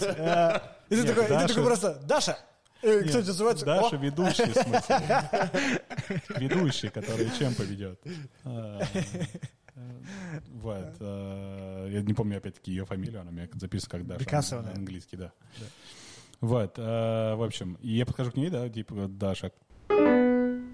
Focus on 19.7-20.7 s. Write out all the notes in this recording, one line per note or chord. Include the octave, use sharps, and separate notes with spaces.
G#4
D4
B3